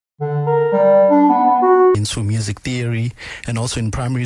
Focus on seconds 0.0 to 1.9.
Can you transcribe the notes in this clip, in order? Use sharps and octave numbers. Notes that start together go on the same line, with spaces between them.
D3
A#4
G3
D4
B3
B3
F#4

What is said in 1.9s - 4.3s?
into music theory. And also in primary